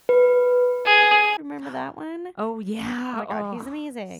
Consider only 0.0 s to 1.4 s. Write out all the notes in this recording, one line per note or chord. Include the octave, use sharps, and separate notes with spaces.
B4
G#4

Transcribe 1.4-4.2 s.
Remember that one? Oh yeah. Oh my god, he's Oh, amazing.